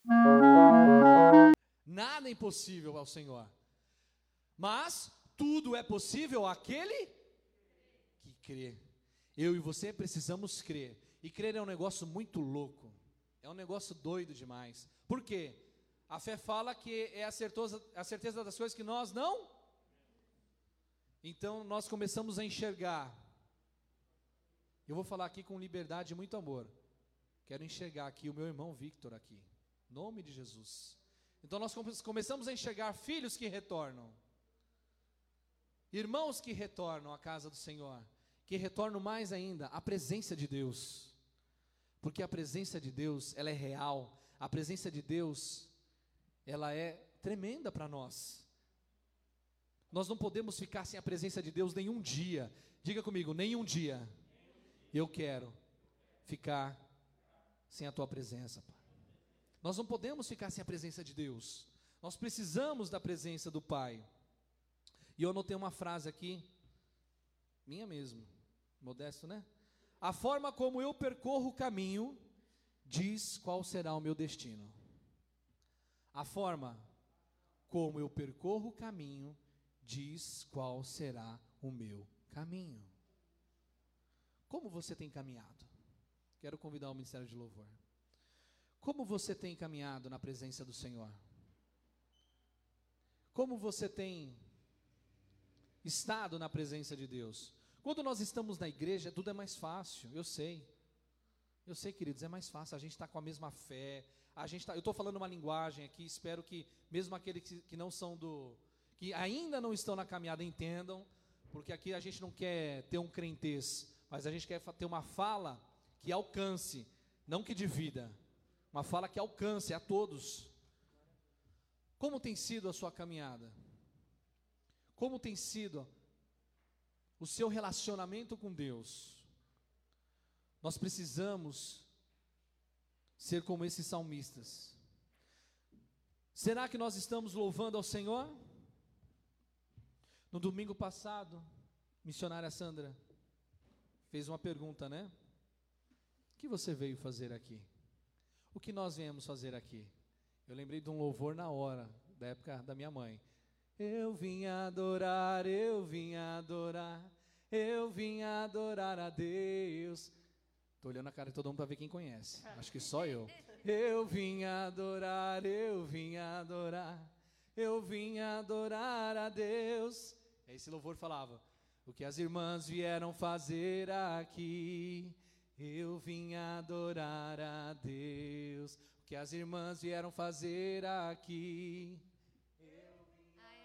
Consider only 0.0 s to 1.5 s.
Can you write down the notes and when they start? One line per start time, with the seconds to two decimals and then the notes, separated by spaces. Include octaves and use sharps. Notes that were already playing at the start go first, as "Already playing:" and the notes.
0.08 A#3
0.24 C#3
0.40 C#4
0.55 E3
0.70 A#3
0.86 C#3
1.01 C#4
1.16 E3
1.32 D#4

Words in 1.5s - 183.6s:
Nada é impossível ao Senhor. Mas tudo é possível àquele que crê. Eu e você precisamos crer. E crer é um negócio muito louco. É um negócio doido demais. Por quê? A fé fala que é a certeza, a certeza das coisas que nós não. Então nós começamos a enxergar. Eu vou falar aqui com liberdade e muito amor. Quero enxergar aqui o meu irmão Victor aqui. Nome de Jesus. Então nós começamos a enxergar filhos que retornam. Irmãos que retornam à casa do Senhor, que retornam mais ainda à presença de Deus. Porque a presença de Deus, ela é real, a presença de Deus, ela é tremenda para nós. Nós não podemos ficar sem a presença de Deus nenhum dia. Diga comigo, nenhum dia. Eu quero ficar sem a tua presença, Pai. Nós não podemos ficar sem a presença de Deus. Nós precisamos da presença do Pai. E eu anotei uma frase aqui, minha mesmo, modesto, né? A forma como eu percorro o caminho diz qual será o meu destino. A forma como eu percorro o caminho diz qual será o meu caminho. Como você tem caminhado? Quero convidar o Ministério de Louvor. Como você tem caminhado na presença do Senhor? Como você tem estado na presença de Deus? Quando nós estamos na igreja, tudo é mais fácil, eu sei. Eu sei, queridos, é mais fácil. A gente está com a mesma fé. A gente tá, eu estou falando uma linguagem aqui. Espero que mesmo aqueles que, que não são do, que ainda não estão na caminhada entendam. porque aqui a gente não quer ter um crentez, mas a gente quer ter uma fala que alcance, não que divida, uma fala que alcance a todos. Como tem sido a sua caminhada? Como tem sido o seu relacionamento com Deus? Nós precisamos ser como esses salmistas. Será que nós estamos louvando ao Senhor? No domingo passado, missionária Sandra fez uma pergunta, né? O que você veio fazer aqui? O que nós viemos fazer aqui? Eu lembrei de um louvor na hora, da época da minha mãe. Eu vim adorar, eu vim adorar, eu vim adorar a Deus. Estou olhando a cara de todo mundo para ver quem conhece. Acho que só eu. Eu vim adorar, eu vim adorar, eu vim adorar a Deus. Esse louvor falava: O que as irmãs vieram fazer aqui, eu vim adorar a Deus. O que as irmãs vieram fazer aqui.